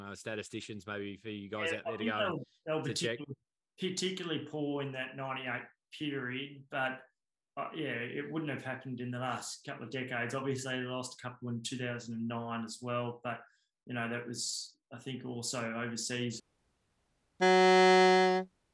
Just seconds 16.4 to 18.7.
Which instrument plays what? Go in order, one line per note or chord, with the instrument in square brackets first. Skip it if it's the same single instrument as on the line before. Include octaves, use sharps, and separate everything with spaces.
[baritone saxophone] F#3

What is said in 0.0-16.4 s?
Uh, statisticians, maybe for you guys yeah, out there to go they'll, they'll to check. Particularly poor in that 98 period, but uh, yeah, it wouldn't have happened in the last couple of decades. Obviously, they lost a couple in 2009 as well, but you know that was I think also overseas.